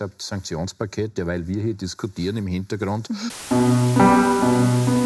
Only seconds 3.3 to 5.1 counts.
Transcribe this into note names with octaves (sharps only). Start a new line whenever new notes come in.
B2
G3 B3
B2
B3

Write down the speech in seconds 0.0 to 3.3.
Sanktionspaket, derweil wir hier diskutieren im Hintergrund, mhm.